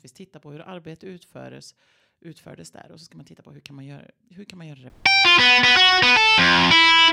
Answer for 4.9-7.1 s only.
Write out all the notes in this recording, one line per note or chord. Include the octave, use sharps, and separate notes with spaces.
G5
F4
B3
B3
F#4
B3
A4
F2
E4